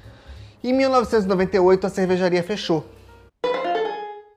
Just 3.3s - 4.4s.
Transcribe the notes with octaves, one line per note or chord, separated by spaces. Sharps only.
B4
C5
F4
A4
G#4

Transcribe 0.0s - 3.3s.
Em 1998, a cervejaria fechou.